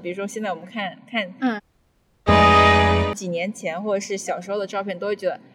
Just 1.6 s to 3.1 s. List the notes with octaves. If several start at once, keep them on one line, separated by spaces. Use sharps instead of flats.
F2 G#3 A3 D#4 G#4 B4 D5 D#5